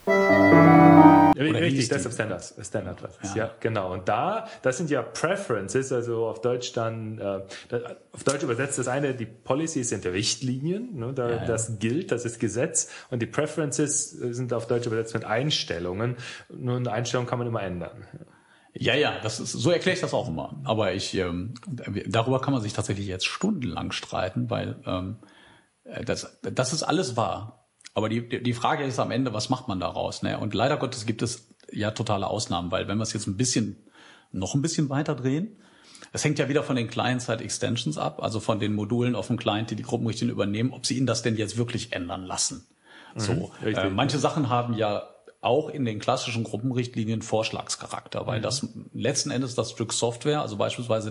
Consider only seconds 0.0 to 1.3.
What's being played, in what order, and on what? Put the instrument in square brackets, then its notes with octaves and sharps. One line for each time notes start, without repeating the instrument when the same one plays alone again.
[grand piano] G3 [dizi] E5
[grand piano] G2 [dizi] D#5
[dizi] E5
[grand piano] E3
[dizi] E5
F#5
[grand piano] G2
[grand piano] D#4 [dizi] G5